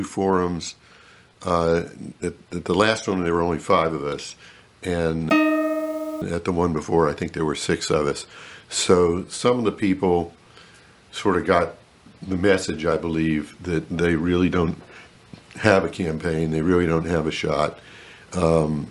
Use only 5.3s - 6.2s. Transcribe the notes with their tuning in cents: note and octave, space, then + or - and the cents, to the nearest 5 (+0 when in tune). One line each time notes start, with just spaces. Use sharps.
D#4 -15 D#5 +30